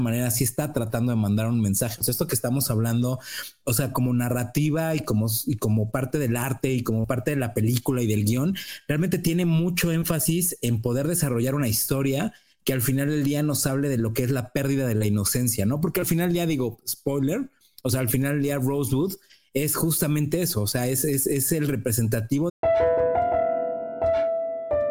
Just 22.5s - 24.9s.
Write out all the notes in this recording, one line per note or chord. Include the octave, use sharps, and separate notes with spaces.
E5
B4
B4
F5
E5
E5
D5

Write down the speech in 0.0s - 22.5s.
manera sí está tratando de mandar un mensaje. O sea, esto que estamos hablando, o sea, como narrativa y como, y como parte del arte y como parte de la película y del guion, realmente tiene mucho énfasis en poder desarrollar una historia que al final del día nos hable de lo que es la pérdida de la inocencia, ¿no? Porque al final ya digo, spoiler, o sea, al final del día Rosewood es justamente eso, o sea, es, es, el representativo